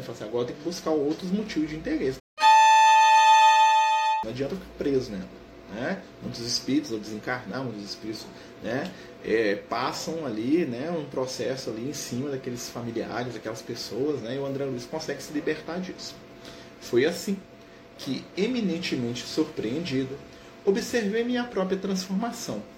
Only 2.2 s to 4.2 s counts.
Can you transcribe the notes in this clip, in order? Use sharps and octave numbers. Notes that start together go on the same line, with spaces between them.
D#5 A5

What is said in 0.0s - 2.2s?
Ele fala assim, agora tem que buscar outros motivos de interesse.